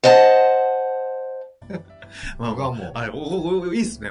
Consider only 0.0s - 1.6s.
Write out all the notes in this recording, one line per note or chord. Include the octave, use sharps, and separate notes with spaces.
C5 D#5 F#5 G#5 A5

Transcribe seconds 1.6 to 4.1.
まあ、他もあれ、おおいいっすね。